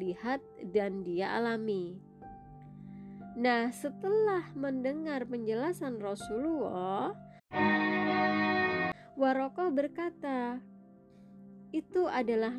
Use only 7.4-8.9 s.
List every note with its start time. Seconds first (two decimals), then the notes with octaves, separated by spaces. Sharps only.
7.54 G#2 D#3 D#4 F#4
8.05 D#4 F#4
8.57 F2 D#3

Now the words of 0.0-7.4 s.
lihat dan dia alami. Nah, setelah mendengar penjelasan Rasulullah,